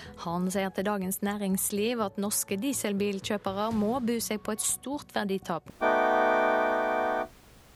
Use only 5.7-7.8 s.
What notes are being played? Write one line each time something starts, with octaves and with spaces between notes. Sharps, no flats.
A3 B3 D#4 F#4 G5 D6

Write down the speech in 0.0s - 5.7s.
Han sier til Dagens Næringsliv at norske dieselbilkjøpere må bu seg på et stort verditap